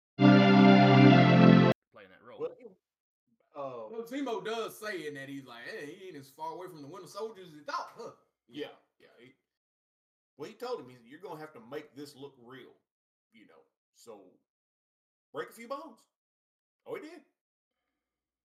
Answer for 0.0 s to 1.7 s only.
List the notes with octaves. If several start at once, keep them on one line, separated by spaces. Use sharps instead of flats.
C3 G3 D4 F5
C3 F3 A3 E5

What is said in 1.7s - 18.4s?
playing that role. Well, it- uh, Well, Zemo does say in that he's like, hey, he ain't as far away from the Winter Soldier as he thought, huh? yeah, yeah. He, well, he told him you're gonna have to make this look real, you know. So break a few bones. Oh, he did.